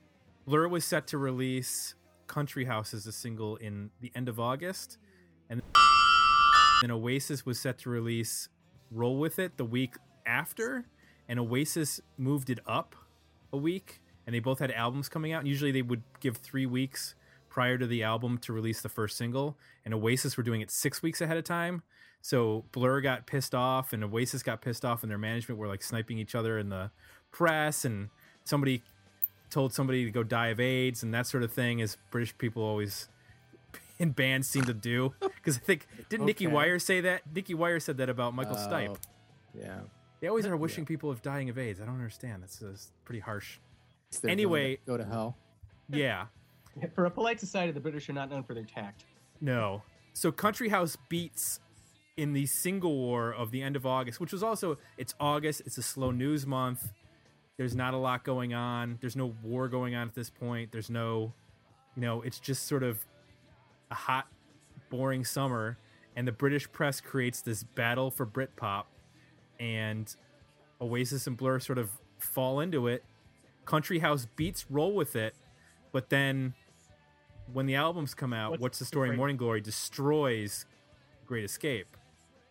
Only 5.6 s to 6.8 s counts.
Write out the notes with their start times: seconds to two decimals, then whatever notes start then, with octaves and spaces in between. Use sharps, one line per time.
5.75 D6 E6 F6
6.53 D#6 F#6 A6